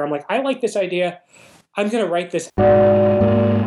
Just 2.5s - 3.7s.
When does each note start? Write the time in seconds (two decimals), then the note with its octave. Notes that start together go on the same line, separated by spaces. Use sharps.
2.58 G#2 B2 F#4 D5
3.21 G#2 A#3